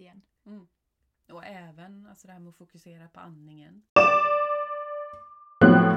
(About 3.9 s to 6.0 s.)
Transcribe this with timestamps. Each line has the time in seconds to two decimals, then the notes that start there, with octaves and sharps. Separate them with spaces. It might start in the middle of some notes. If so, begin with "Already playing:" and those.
3.96 D5 D6 E7
5.61 A2 F3 F#3 B3 C4 F#6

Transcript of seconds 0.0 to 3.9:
igen. Mm. Och även alltså det här med att fokusera på andningen.